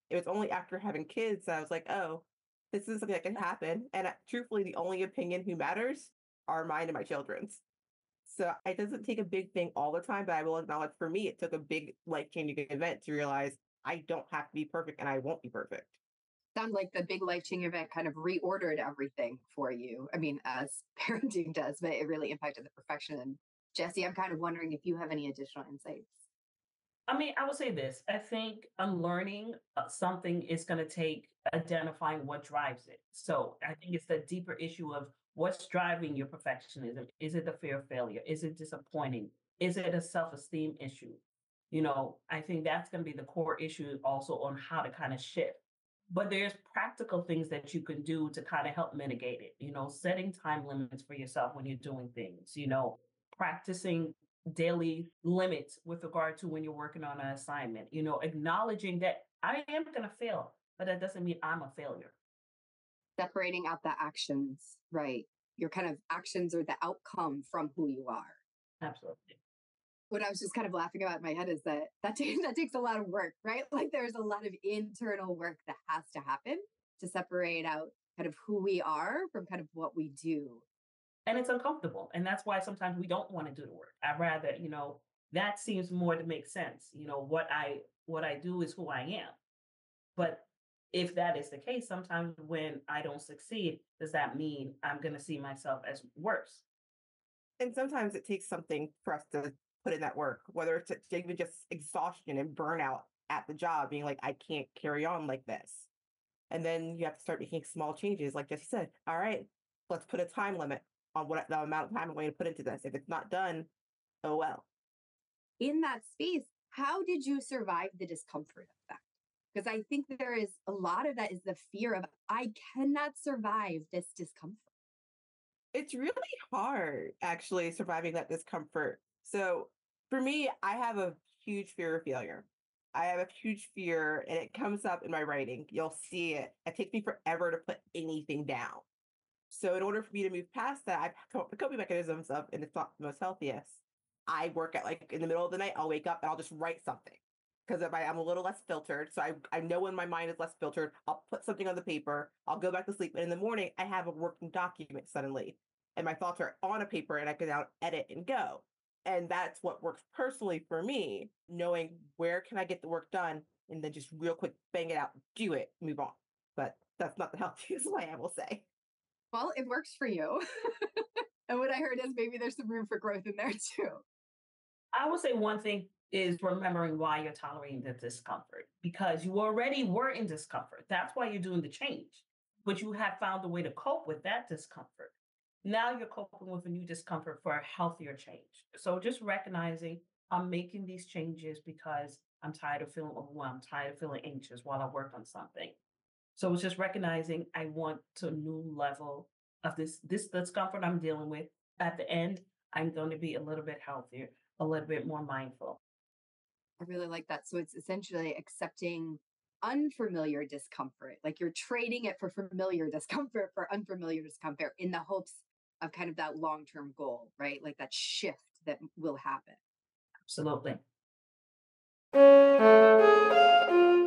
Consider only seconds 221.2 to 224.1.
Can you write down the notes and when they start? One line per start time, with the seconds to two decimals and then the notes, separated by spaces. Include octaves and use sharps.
222.15 C#4
222.62 A3
223.01 G#4
223.34 F5
223.71 F4